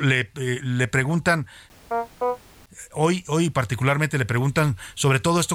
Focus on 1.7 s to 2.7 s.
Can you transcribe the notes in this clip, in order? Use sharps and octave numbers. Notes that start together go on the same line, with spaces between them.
A#3
B3